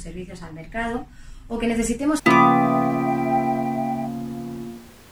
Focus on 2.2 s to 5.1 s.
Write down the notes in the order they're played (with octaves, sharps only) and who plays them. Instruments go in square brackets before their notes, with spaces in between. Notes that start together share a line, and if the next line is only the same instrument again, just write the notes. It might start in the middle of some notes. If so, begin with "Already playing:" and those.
[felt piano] C#3 F3 [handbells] A#3 F4 [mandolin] B3 D6 [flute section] E5 G5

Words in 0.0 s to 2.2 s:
servicios al mercado, o que necesitemos